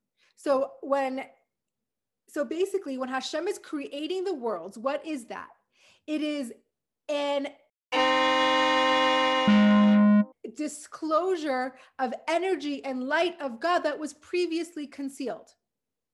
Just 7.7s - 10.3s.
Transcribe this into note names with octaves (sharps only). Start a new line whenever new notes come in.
C4 D#4
G#3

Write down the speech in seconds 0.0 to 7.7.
So when so basically when Hashem is creating the worlds, what is that? It is an